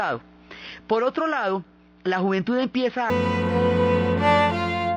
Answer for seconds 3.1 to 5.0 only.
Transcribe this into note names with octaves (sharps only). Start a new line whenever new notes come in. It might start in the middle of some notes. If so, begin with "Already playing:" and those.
Already playing: F#2 F3 A3 B3 B4
B3 B4
D4 D5
F4 F5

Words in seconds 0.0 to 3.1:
lado. Por otro lado, la juventud empieza